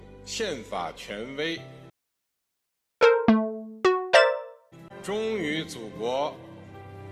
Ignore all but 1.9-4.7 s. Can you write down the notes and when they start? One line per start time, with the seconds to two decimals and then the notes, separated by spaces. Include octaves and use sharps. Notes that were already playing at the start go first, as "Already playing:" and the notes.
3.01 A4 A#4 C5
3.28 A3
3.85 F#4
4.13 A#4 C5 D5 E5 A6 E7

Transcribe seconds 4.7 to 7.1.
忠于祖国，